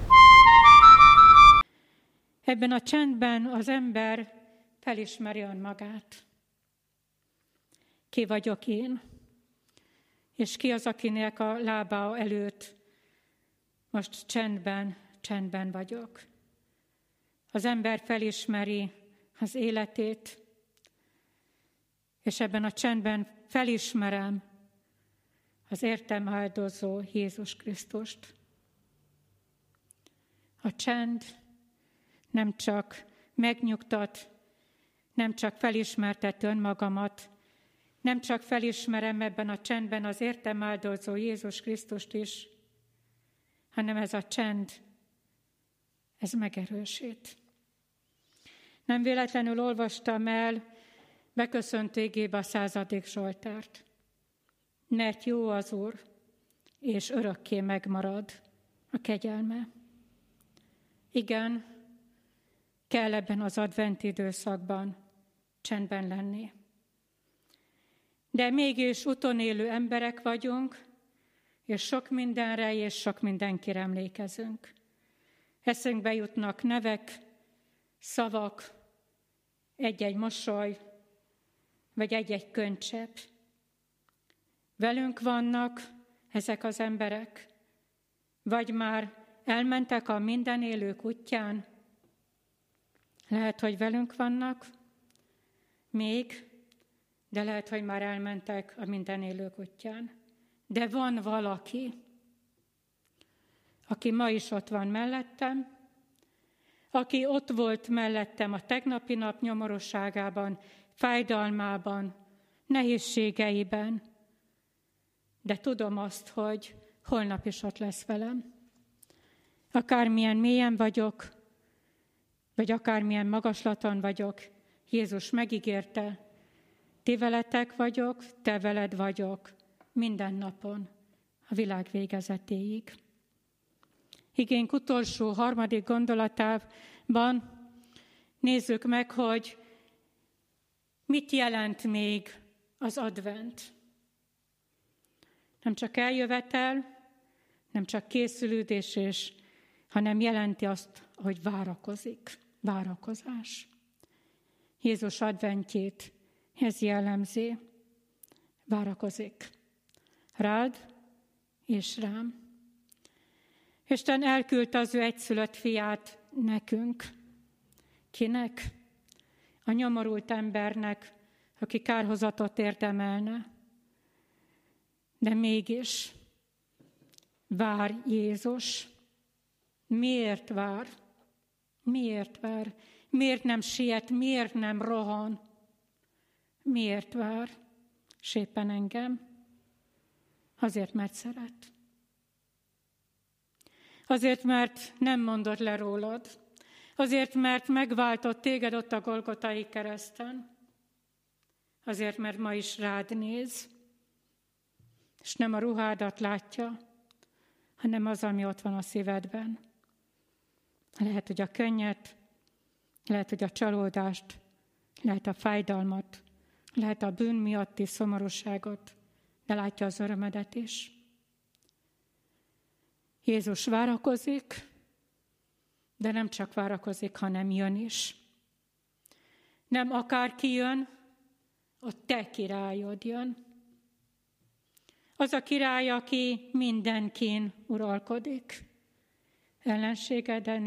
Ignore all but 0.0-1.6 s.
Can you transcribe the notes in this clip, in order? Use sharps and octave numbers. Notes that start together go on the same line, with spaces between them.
C6
A#5
D6
E6
D6
E6
D6